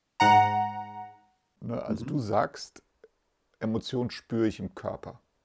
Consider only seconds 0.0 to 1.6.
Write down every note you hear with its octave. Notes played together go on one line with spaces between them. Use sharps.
G#2 F#5 A#5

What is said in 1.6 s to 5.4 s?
Ne? Also mhm. du sagst, Emotion spüre ich im Körper.